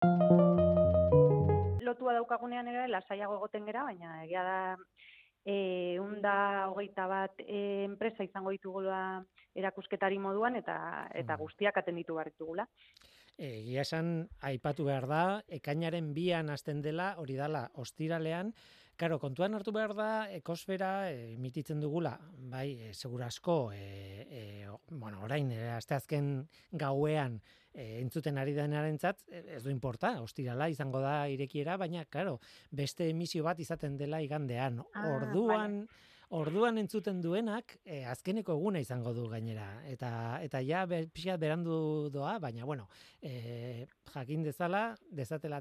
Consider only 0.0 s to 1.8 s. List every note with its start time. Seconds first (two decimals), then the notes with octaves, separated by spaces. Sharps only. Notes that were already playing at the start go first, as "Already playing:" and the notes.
0.02 F3 F5
0.21 D#5
0.30 F3
0.39 D5
0.57 F2 D#5
0.77 D#5
0.85 F2
0.94 D#5
1.12 D3 B4
1.30 G#4
1.40 F#2
1.49 G#4